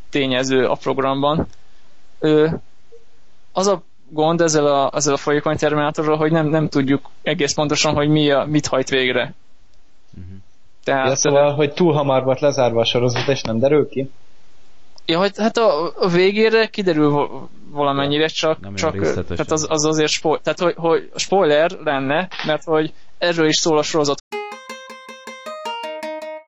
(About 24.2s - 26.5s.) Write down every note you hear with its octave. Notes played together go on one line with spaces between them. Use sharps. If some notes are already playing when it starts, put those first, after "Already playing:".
G#4
C5
C5
C5
C5
C5
D#5
A#4
D#4
D#4
D#4